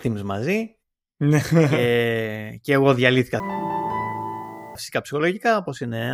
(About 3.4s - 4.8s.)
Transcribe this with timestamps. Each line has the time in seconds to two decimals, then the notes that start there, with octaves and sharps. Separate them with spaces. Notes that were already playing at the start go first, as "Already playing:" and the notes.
Already playing: F3 G3 B5
3.49 A5
3.57 E3
3.70 A5
3.84 A2
3.90 B5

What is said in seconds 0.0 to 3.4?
themes μαζί Ναι. Και, και εγώ διαλύθηκα